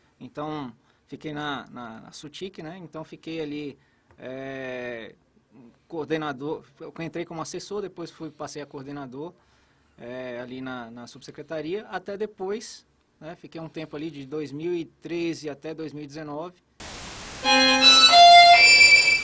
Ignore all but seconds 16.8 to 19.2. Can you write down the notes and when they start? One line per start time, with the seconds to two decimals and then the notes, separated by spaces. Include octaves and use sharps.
17.44 C4 G#5
17.82 E6 F#6
18.11 F5
18.53 D7 E7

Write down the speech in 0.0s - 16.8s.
então fiquei na, na, na SUTIC, né? Então fiquei ali é, coordenador. Eu entrei como assessor, depois fui, passei a coordenador é, ali na, na subsecretaria, até depois, né? Fiquei um tempo ali de 2013 até 2019.